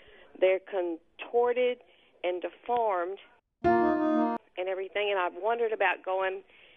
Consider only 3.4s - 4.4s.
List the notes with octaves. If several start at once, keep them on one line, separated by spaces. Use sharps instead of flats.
A#3 F4
D#4
D#4
A#3